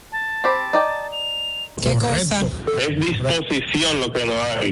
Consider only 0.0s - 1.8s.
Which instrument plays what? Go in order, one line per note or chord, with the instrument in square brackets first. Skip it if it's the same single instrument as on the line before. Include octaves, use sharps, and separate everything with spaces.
[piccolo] A5
[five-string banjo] C4 G4 B5
D#4 D5 G5
[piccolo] F7